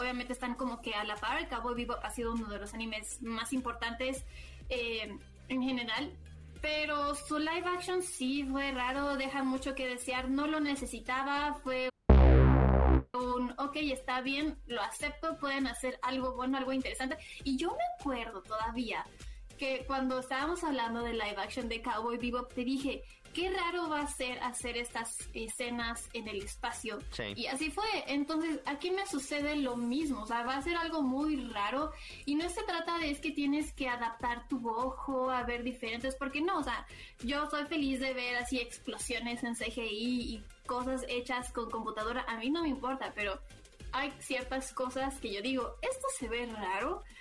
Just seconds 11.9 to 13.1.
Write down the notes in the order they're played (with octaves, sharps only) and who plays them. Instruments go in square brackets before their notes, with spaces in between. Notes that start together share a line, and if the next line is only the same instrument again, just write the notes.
[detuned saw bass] C2